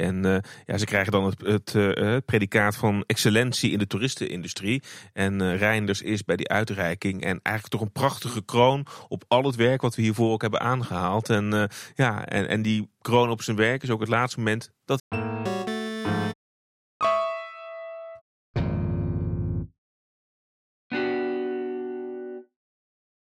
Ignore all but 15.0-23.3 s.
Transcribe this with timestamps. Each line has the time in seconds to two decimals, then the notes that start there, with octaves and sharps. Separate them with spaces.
15.12 A2 A#3 E7
15.45 G3 F#4 C#5
15.67 A3 A6
16.05 G#2 F3
17.01 E5 C#6 D#6
18.56 G#1 F2 A#2 C#3
20.92 B3 D4 F#4 G4